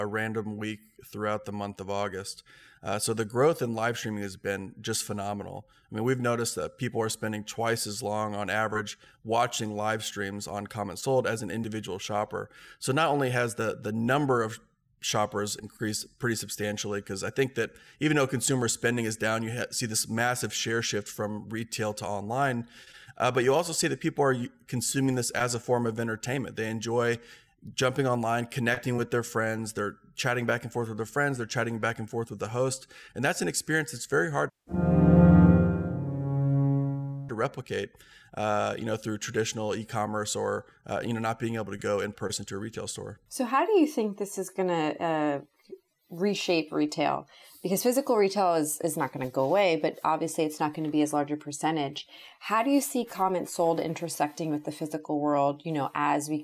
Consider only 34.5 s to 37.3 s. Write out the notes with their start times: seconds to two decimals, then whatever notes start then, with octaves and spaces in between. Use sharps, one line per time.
34.69 E2 G2 B2 D#3 F3
35.94 C#3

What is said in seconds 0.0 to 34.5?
a random week throughout the month of August. Uh, so the growth in live streaming has been just phenomenal. I mean, we've noticed that people are spending twice as long on average watching live streams on Comment Sold as an individual shopper. So not only has the the number of shoppers increase pretty substantially because I think that even though consumer spending is down, you ha- see this massive share shift from retail to online. Uh, but you also see that people are consuming this as a form of entertainment. They enjoy jumping online, connecting with their friends. They're chatting back and forth with their friends. They're chatting back and forth with the host, and that's an experience that's very hard